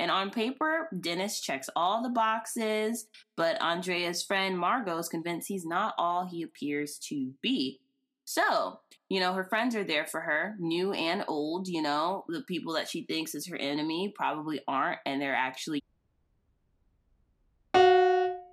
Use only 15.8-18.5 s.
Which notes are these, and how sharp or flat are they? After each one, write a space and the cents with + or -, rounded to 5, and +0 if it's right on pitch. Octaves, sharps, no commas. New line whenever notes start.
F#4 +0 F5 +35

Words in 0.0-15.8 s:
And on paper, Dennis checks all the boxes, but Andrea's friend Margot is convinced he's not all he appears to be. So, you know, her friends are there for her, new and old. You know, the people that she thinks is her enemy probably aren't, and they're actually